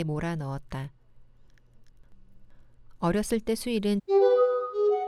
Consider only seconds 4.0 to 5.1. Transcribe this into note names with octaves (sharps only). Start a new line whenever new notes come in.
G4
B4
D#6
G#4
F#5